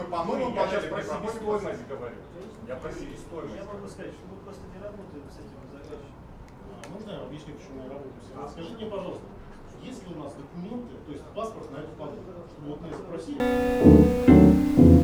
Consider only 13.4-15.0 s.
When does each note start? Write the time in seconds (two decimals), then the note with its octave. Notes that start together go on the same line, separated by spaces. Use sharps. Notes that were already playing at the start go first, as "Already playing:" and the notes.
Already playing: B3 C#4
13.81 D#2 D3 F#3 A3
14.28 D#2 D3 F#3 A3 C4 D4
14.77 F1 E2 C#3 F3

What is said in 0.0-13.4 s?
по Ну, новым я сейчас про себестоимость говорю. Я про себестоимость. Я могу сказать, что мы просто не работаем с этим А почему я работаю? Вот Скажите мне, пожалуйста, есть ли у нас документы, то есть паспорт на эту панель? Вот мы спросили